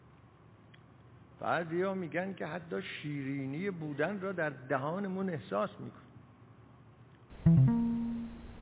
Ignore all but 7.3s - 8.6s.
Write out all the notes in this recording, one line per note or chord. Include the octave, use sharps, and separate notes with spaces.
E3
C3
A#3